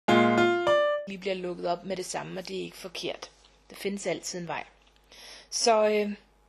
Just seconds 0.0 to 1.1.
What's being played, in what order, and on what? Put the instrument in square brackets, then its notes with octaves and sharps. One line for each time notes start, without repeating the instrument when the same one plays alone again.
[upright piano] A#2 G#3 F4
F4
D5